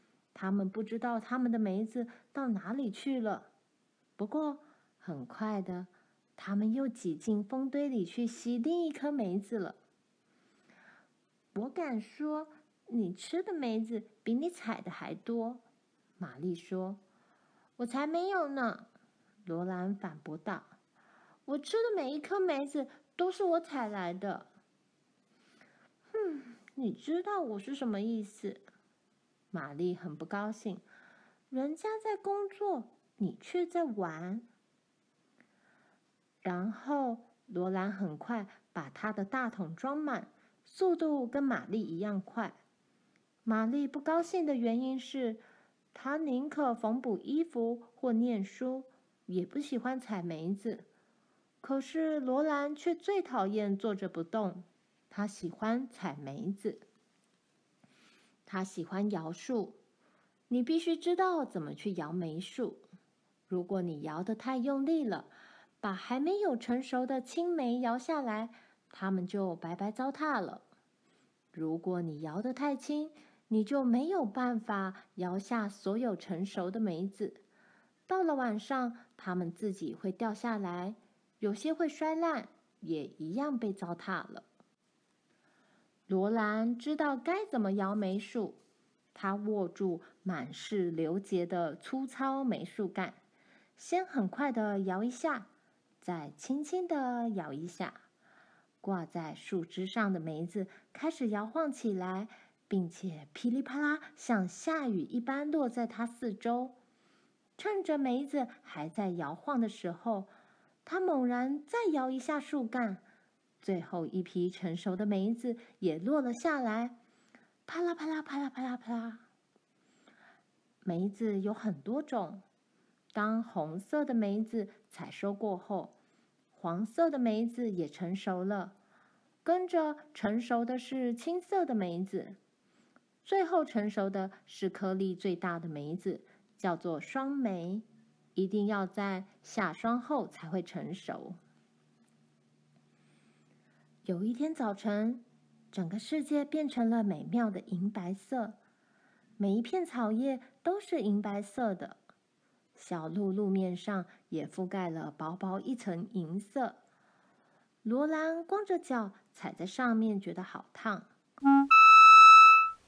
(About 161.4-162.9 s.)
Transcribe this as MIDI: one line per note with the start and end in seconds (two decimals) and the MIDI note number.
161.44 161.60 61
161.71 162.69 88